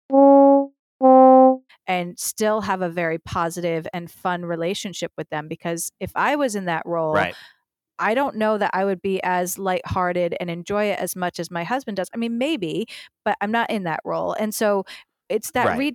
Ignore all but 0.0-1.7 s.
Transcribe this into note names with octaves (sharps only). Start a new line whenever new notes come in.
C#4
C4